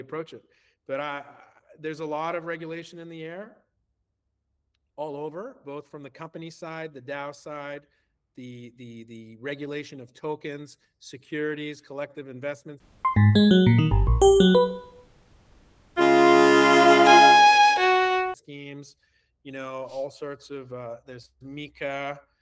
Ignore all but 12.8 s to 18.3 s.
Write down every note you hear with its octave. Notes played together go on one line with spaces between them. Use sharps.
C6
G#2
G#3
F#3
A#2
D#3
G1
A#1
G4
F#3
B4
C#3 G#3 F4
G#5
F#4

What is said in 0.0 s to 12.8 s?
approach it. But I, there's a lot of regulation in the air all over, both from the company side, the DAO side, the the the regulation of tokens, securities, collective investment